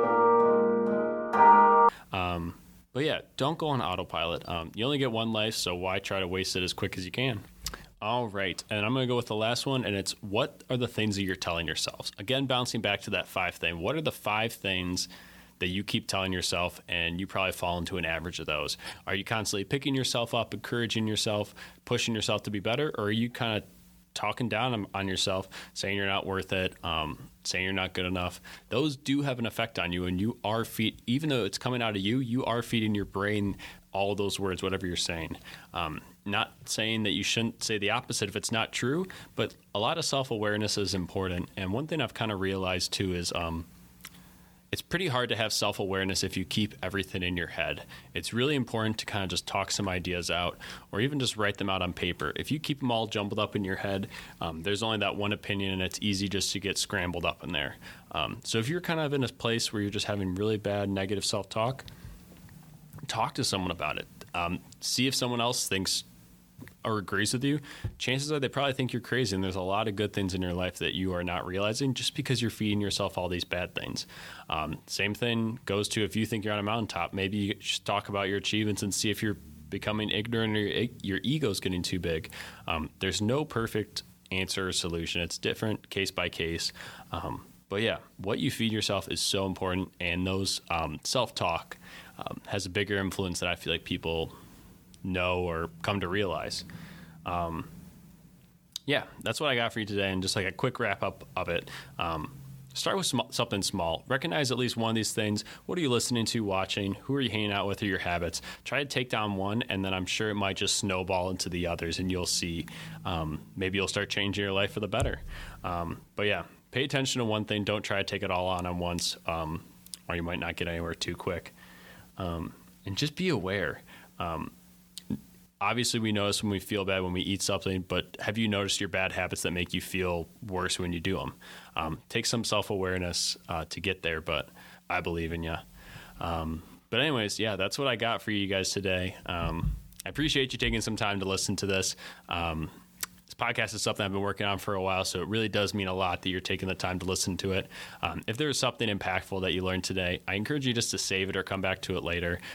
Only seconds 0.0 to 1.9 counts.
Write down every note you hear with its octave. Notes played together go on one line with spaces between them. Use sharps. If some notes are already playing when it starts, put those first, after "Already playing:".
Already playing: A#2 G4 A#4
G#3
G#3
G#3 G4 A#4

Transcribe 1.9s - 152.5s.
Um, but yeah, don't go on autopilot. Um, you only get one life, so why try to waste it as quick as you can? All right, and I'm going to go with the last one, and it's what are the things that you're telling yourselves? Again, bouncing back to that five thing. What are the five things? that you keep telling yourself, and you probably fall into an average of those. Are you constantly picking yourself up, encouraging yourself, pushing yourself to be better, or are you kind of talking down on yourself, saying you're not worth it, um, saying you're not good enough, those do have an effect on you. And you are feed, even though it's coming out of you, you are feeding your brain all those words, whatever you're saying. Um, not saying that you shouldn't say the opposite if it's not true, but a lot of self awareness is important. And one thing I've kind of realized too is um, it's pretty hard to have self awareness if you keep everything in your head. It's really important to kind of just talk some ideas out or even just write them out on paper. If you keep them all jumbled up in your head, um, there's only that one opinion and it's easy just to get scrambled up in there. Um, so if you're kind of in a place where you're just having really bad negative self talk, talk to someone about it. Um, see if someone else thinks or agrees with you, chances are they probably think you're crazy. And there's a lot of good things in your life that you are not realizing just because you're feeding yourself all these bad things. Um, same thing goes to if you think you're on a mountaintop. Maybe you just talk about your achievements and see if you're becoming ignorant or your, ego's getting too big. Um, there's no perfect answer or solution. It's different case by case. Um, but yeah, what you feed yourself is so important, and those um, self talk um, has a bigger influence than I feel like people know or come to realize. Um, yeah, that's what I got for you today, and just like a quick wrap up of it. Um, start with sm- something small. Recognize at least one of these things. What are you listening to, watching? Who are you hanging out with? Or your habits? Try to take down one, and then I'm sure it might just snowball into the others, and you'll see. Um, maybe you'll start changing your life for the better. Um, but yeah, pay attention to one thing. Don't try to take it all on at once, um, or you might not get anywhere too quick. Um, and just be aware. Um, obviously we notice when we feel bad when we eat something, but have you noticed your bad habits that make you feel worse when you do them? Um, take some self awareness uh, to get there, but I believe in you. Um, but anyways, yeah, that's what I got for you guys today. Um, I appreciate you taking some time to listen to this. Um, this podcast is something I've been working on for a while, so it really does mean a lot that you're taking the time to listen to it. Um, if there is something impactful that you learned today, I encourage you just to save it or come back to it later.